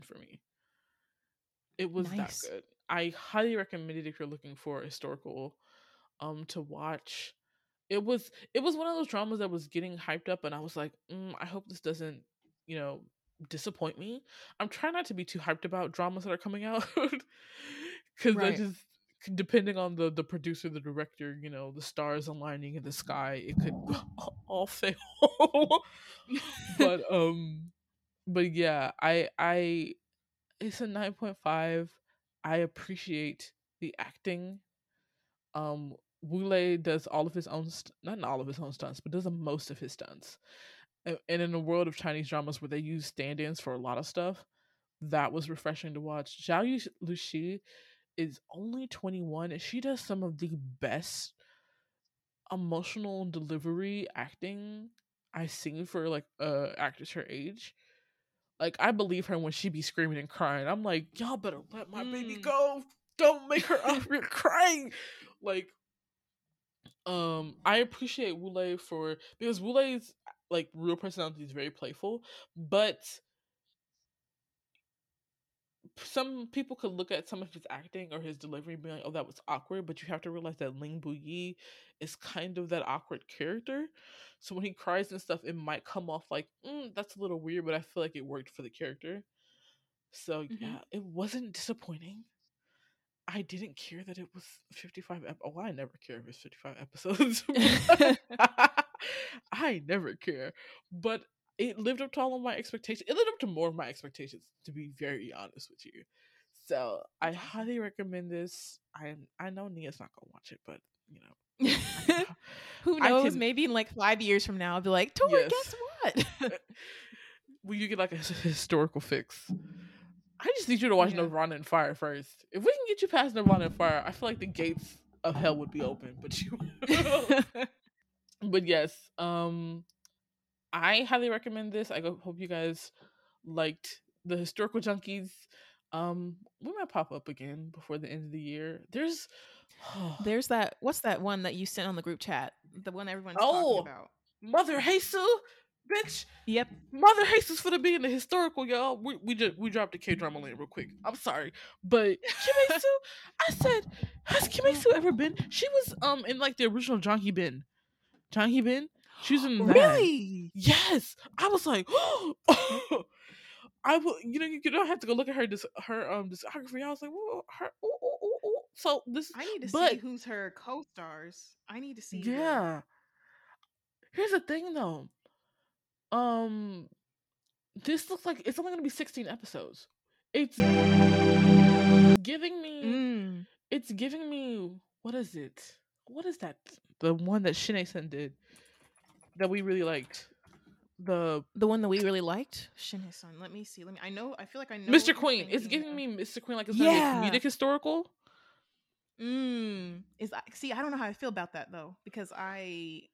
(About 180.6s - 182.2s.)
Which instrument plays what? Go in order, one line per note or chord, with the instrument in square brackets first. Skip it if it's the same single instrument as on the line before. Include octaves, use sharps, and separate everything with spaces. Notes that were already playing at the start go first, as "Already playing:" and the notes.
Already playing: [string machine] G2 E3 G3 G5
G5
G5
G5